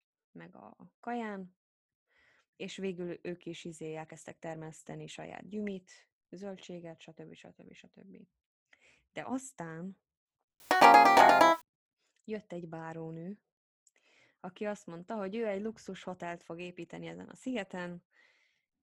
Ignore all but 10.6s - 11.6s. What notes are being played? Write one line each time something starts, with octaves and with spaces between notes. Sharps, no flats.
F#4
F3 A#3 C#4 G4
G#4
G4
C3 F3 G#3 F#4
F4
E4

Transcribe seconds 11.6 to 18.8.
jött egy bárónő, aki azt mondta, hogy ő egy luxus hotelt fog építeni ezen a szigeten,